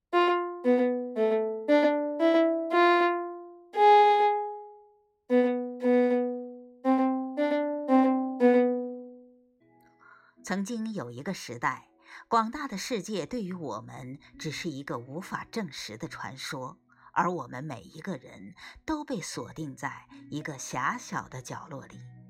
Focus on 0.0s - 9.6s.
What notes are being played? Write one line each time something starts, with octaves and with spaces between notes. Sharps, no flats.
F4
B3
A3
D4
E4
F4
G#4
B3
B3
C4
D4
C4
B3